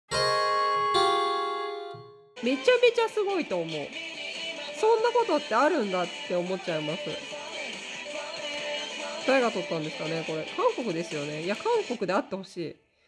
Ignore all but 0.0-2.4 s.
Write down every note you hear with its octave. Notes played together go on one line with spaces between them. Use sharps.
G#4 A#4 C5 D#5 C#6
F4 G4